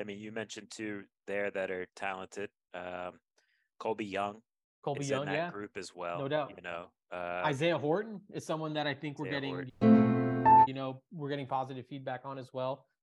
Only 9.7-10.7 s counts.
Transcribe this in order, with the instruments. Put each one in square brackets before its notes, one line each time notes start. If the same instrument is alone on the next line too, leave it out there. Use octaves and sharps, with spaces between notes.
[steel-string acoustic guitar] B2 A3 C4 F4
[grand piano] A5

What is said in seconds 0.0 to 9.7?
I mean, you mentioned two there that are talented. Um, Colbie Young. Colbie Young, yeah. group as well. No doubt. You know, uh, Isaiah Horton is someone that I think we're getting, Horton.